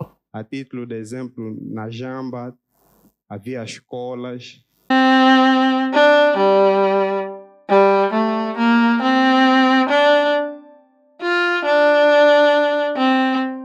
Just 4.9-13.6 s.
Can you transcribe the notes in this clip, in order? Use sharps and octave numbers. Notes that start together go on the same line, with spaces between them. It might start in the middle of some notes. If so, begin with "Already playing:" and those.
Already playing: C4
D4
G3
G3
A3
A#3
C4
D4
F4
D4
C4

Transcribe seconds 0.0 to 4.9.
A título de exemplo, na Jamba havia escolas,